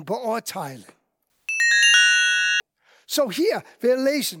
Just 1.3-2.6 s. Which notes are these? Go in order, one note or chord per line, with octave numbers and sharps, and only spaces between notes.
E7
A#6
G#6
F7
F#6